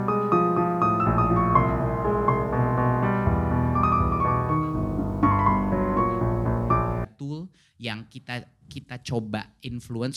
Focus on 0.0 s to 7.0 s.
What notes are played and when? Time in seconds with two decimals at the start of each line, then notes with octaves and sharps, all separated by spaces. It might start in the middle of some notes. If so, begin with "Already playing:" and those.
Already playing: B2 G3
0.08 G#3 D#6
0.32 F3 D#6
0.56 F3 D#6
0.81 A2 D#6
1.00 E6
1.06 A#1
1.18 D#6
1.30 F3
1.36 C#6
1.49 C#6
1.55 C2 C6
1.80 C2
2.05 G#3
2.28 C2 C6
2.52 B2
2.77 B2
3.03 G3
3.26 E2
3.51 B2
3.75 G3 D6
3.83 D#6
3.92 D6
4.00 E2
4.12 D6
4.20 C#6
4.25 B2 D6
4.49 D#3 C#6
4.74 G1
4.98 G2
5.23 G2 C#6
5.31 C6
5.39 B5
5.46 G1 C6
5.72 F#3
5.96 A#2 C#6
6.21 A#1
6.45 A#1
6.70 A#1 D6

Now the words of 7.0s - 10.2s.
tool yang kita kita coba influence